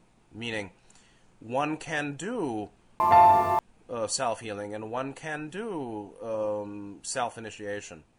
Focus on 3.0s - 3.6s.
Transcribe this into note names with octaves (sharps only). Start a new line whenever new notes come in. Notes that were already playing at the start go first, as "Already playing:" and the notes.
Already playing: A5 C6 D6
F5 A5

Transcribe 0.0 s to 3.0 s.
meaning one can do